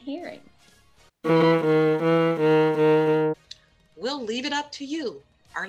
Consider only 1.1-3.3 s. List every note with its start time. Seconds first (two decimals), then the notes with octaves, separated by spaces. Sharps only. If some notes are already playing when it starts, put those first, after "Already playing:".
1.26 E3
1.65 D#3
2.03 E3
2.41 D#3
2.79 D#3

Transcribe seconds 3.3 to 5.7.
We'll leave it up to you, our